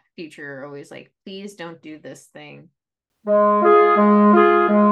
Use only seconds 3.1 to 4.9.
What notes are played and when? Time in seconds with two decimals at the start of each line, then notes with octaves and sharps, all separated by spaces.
3.26 G#3
3.62 F4 G#4
3.97 G#3
4.33 F4 G#4
4.68 G#3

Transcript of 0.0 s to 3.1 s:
future are always like, please don't do this thing,